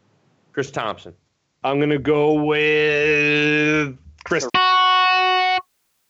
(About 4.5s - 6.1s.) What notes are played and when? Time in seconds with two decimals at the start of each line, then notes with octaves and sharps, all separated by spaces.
4.55 F#4